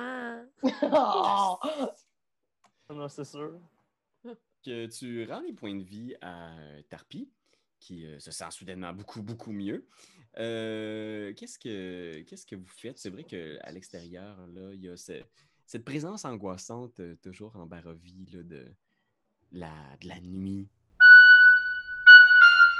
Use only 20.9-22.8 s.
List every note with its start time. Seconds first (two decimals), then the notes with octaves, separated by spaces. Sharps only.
21.00 F#6
22.06 F#6
22.41 F6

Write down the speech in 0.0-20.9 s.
hein. Oh! non, c'est sûr. Que tu rends les points de vie à Tarpi, qui euh, se sent soudainement beaucoup, beaucoup mieux. Euh, qu'est-ce, que, qu'est-ce que vous faites? C'est vrai qu'à l'extérieur, là, il y a ce- cette présence angoissante euh, toujours en Barovie là, de, la, de la nuit,